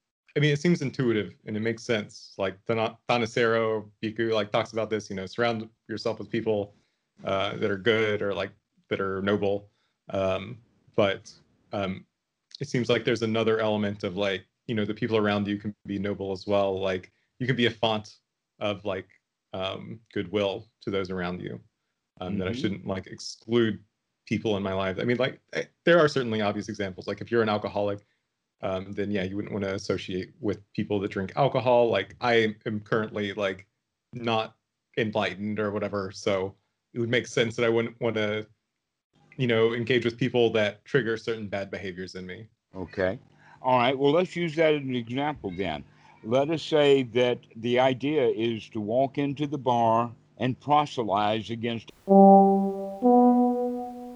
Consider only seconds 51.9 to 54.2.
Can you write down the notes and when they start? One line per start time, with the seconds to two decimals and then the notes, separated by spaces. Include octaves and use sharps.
52.09 G3
53.03 B3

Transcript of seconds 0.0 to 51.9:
I mean, it seems intuitive and it makes sense. Like Thanissaro Bhikkhu like talks about this. You know, surround yourself with people uh, that are good or like that are noble. Um, but um, it seems like there's another element of like you know the people around you can be noble as well. Like you can be a font of like um, goodwill to those around you um, mm-hmm. that i mm-hmm. shouldn't like exclude people in my life. I mean like I, there are certainly obvious examples. Like if you're an alcoholic um, then yeah you wouldn't want to associate with people that drink alcohol. Like i am currently like not enlightened or whatever so it would make sense that i wouldn't want to you know engage with people that trigger certain bad behaviors in me. Okay all right, well, let's use that as an example then. Let us say that the idea is to walk into the bar and proselytize against